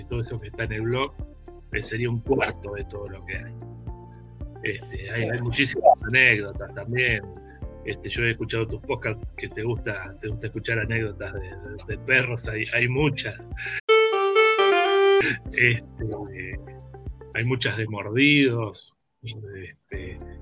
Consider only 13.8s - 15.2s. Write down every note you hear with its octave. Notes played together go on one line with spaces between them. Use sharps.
A4
G4
A4
G4
F4
G4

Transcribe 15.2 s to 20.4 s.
Este, hay muchas de mordidos. Este,